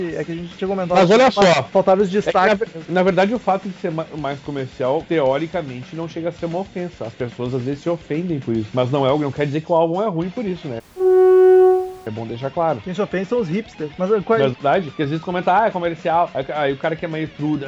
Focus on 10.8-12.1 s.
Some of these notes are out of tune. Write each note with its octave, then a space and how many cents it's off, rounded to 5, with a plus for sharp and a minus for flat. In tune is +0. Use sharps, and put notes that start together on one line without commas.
F#4 +5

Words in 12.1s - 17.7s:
É bom deixar claro. Quem se ofende são os hipsters. Mas qual Na é? verdade, porque às vezes comenta, ah, é comercial. Aí, aí o cara que é meio truda.